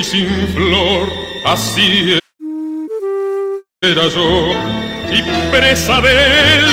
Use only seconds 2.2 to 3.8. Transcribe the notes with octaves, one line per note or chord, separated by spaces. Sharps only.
D#4
A4
G4